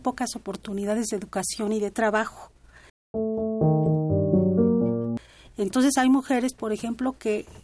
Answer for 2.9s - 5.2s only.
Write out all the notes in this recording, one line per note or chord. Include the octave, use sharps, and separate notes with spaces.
A3
A3
D#3
D#3
G2
F#3
A#3
A#2